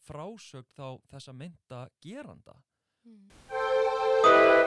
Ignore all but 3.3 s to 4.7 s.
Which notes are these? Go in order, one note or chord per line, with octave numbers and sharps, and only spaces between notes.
A4 C5 G5
E4 G4 B4 D#5 D#6